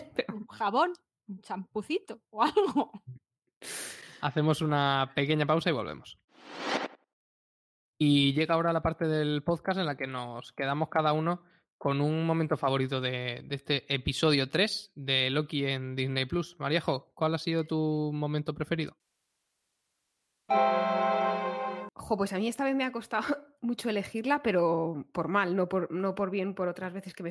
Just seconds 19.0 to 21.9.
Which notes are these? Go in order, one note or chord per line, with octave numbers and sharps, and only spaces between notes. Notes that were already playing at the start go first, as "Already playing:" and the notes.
F#3 G#3 C5 E5 G5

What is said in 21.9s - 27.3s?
Jo, pues a mí esta vez me ha costado mucho elegirla, pero por mal, no por, no por bien, por otras veces que me